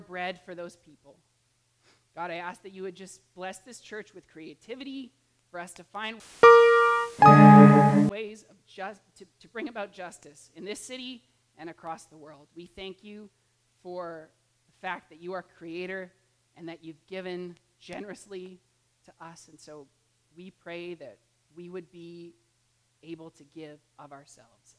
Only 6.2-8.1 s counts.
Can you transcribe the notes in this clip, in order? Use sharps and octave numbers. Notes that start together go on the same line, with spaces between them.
A#4 D6
D3 G#3 G#5 D#6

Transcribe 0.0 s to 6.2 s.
bread for those people. God, I ask that you would just bless this church with creativity for us to find